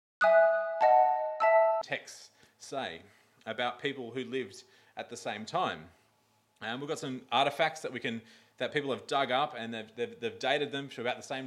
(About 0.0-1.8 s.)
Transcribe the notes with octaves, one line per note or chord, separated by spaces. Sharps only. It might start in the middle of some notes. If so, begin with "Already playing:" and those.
E5 G#5 D#6 F#6
D#5 F#5 A5
E5 A5 E6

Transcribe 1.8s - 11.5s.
texts say about people who lived at the same time. And we've got some artifacts that we can that people have dug up and they've, they've, they've dated them to about the same